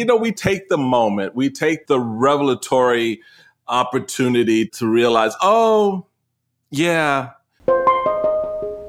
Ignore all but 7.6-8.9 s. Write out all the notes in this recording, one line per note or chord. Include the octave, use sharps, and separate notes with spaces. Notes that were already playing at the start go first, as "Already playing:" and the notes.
C5
C6
D#5
D#5
D#5
G#4